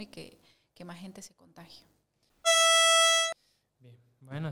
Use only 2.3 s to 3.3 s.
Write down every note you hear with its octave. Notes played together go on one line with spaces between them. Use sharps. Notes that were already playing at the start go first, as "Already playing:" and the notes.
E5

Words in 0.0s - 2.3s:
Y que, que más gente se contagie.